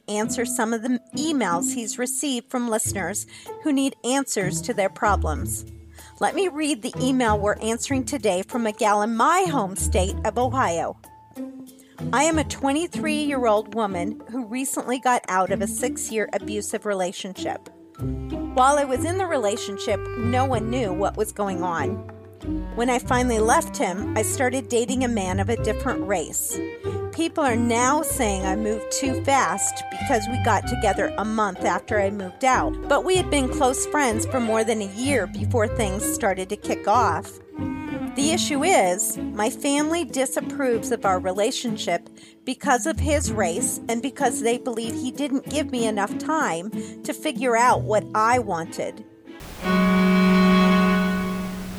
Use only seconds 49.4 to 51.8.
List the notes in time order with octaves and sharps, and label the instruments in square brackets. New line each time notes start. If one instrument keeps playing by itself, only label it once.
[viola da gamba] F#3 G#3 F#4